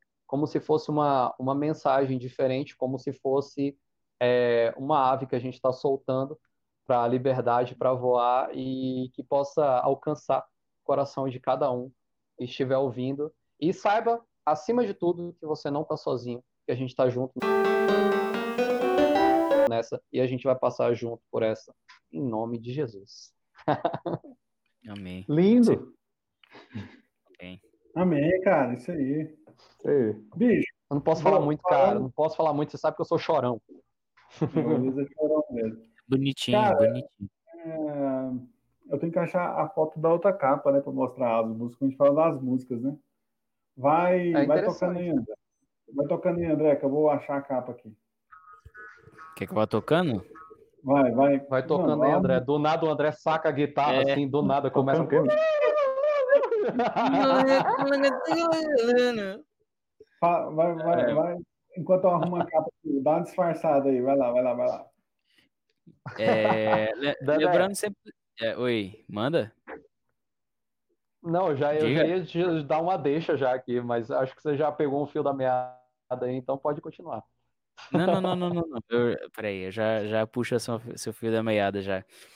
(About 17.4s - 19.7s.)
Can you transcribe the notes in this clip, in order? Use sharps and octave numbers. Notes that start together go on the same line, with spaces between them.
A3 G4
A3
G#3
A3
A#3
B3
B3
C4 F#4
D4
E4 G4
D4 C#5